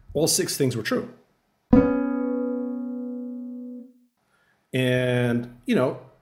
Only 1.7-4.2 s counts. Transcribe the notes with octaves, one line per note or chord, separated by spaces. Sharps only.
B3 C#4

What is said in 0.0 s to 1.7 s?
all six things were true.